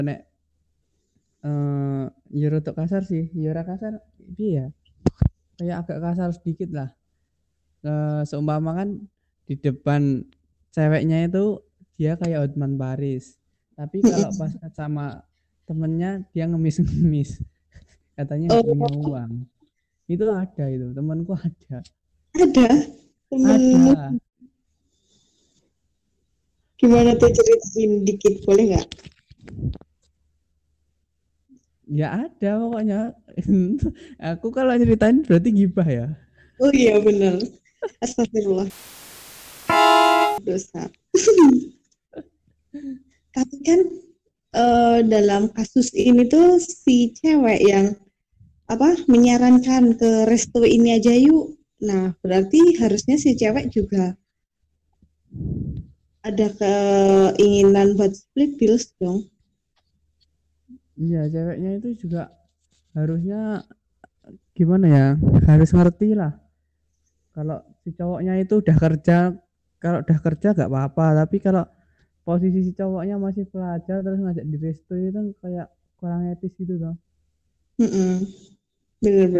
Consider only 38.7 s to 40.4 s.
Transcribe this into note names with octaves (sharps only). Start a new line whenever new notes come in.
E4 F4 G#4 F5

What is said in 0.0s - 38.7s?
nek eh ya rotok kasar sih. Ya kasar piye ya? Kayak agak kasar sedikit lah. Eh seumpama kan di depan ceweknya itu dia kayak Hotman Paris. Tapi kalau pas sama temennya dia ngemis-ngemis. Katanya nggak punya uang. Itu ada itu temanku ada. Ada? Temenmu ada gimana tuh ceritain dikit boleh nggak? Ya ada pokoknya. Aku kalau nyeritain berarti gibah ya. Oh iya bener. Astagfirullah